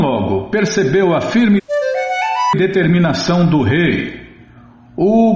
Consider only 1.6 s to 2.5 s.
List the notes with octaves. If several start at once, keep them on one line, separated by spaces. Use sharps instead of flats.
D5
C5
F#5
F#5
A5
B5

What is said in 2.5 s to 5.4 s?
determinação do rei, o